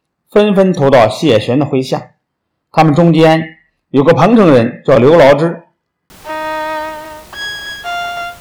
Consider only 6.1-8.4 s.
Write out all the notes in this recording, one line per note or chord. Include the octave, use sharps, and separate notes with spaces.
D#4
G#6
F5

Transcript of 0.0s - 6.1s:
纷纷投到谢玄的麾下。他们中间有个彭城人叫刘牢之，